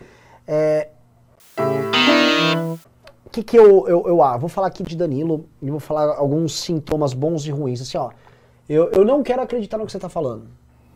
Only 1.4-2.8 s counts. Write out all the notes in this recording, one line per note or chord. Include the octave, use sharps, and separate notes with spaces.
A2 C#3 G4 E5
D#3 B3
D4 E4
E3